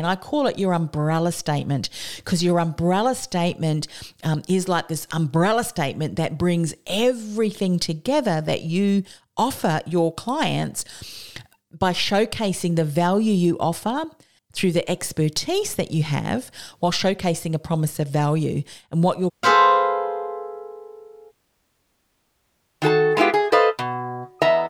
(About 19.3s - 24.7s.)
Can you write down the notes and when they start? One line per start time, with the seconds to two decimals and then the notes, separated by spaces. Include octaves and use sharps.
19.43 G#4 A4 B4 C5 F5
22.82 D#3 F#4 A4 A5
23.17 G#3 B3 E4 F4 G4
23.34 G#4
23.52 A4 B4 C5 D#5 F5
23.79 B2
24.42 E2 B3 D#5 E5 A#5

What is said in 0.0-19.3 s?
And I call it your umbrella statement because your umbrella statement um, is like this umbrella statement that brings everything together that you offer your clients by showcasing the value you offer through the expertise that you have while showcasing a promise of value and what your